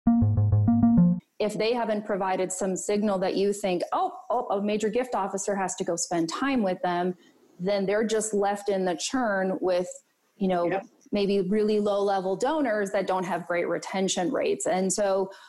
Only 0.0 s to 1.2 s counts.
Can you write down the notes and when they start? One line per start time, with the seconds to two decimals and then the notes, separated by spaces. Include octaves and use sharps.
0.07 A#3
0.22 G#2
0.37 G#2
0.52 G#2
0.68 A#3
0.83 A#3
0.97 F3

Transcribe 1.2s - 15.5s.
if they haven't provided some signal that you think, oh, oh a major gift officer has to go spend time with them, then they're just left in the churn with, you know, yep. maybe really low level donors that don't have great retention rates. And so